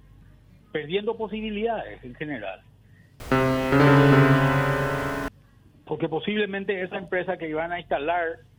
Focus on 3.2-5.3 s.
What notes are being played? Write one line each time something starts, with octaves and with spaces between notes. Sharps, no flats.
C3
C#3
D3
C#3
C3